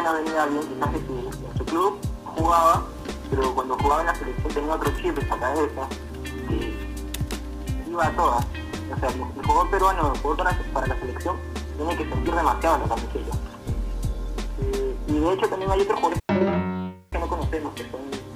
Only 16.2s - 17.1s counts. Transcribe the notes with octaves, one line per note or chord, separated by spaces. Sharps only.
G2
F#3
G3
F2
F#2